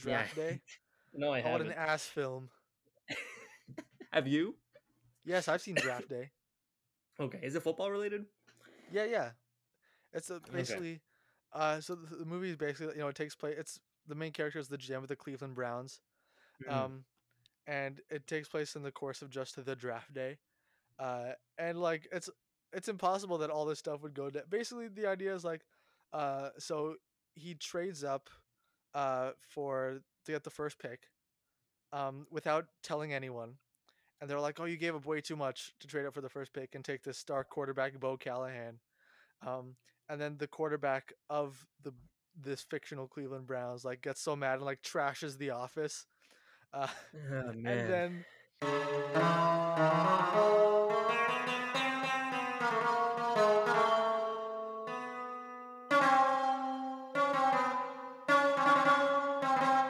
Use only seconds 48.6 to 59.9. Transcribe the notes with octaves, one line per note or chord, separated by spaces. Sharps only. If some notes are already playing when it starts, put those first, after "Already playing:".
C#3
D#3
E3
D#3
E3
F#3
F3
G#3
A3
A#3
B3
B3
C4
C4
B3
A#3
A3
A#3
A#3
G#3
A#3
A3
B3
C#4
C4
C#4
C4
B3
C#4
C4
C#4
C4
C#4
C4
B3
C4